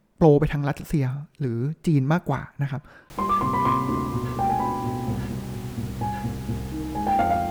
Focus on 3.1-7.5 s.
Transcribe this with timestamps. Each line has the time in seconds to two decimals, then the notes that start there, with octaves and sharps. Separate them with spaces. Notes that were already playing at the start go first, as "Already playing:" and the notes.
3.18 G3 C6
3.29 D6
3.41 C3 C6
3.53 B5
3.65 C3 C6
3.88 D2
4.13 B2
4.36 G#3 G5
4.49 G#5
4.59 B3 B5
4.83 B2
5.07 C2
5.29 C2
5.53 B2
5.77 C2
6.01 C2 G#5
6.24 C2
6.48 C2
6.71 D#3
6.94 G#3 G#5
7.07 G5
7.19 F2 F5
7.30 F5